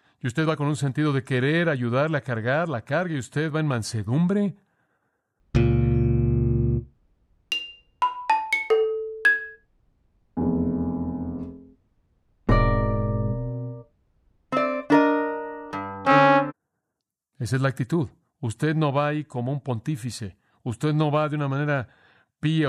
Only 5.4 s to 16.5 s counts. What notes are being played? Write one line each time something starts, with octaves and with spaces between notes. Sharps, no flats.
C#2 A#2
F7
B5
A5
C#7
A4
G#6
F1 E2
D#1 G#2 B2 C4 A#4 D5
C4 D5
D4 A#4 D#5
G2
D3 C4 C#4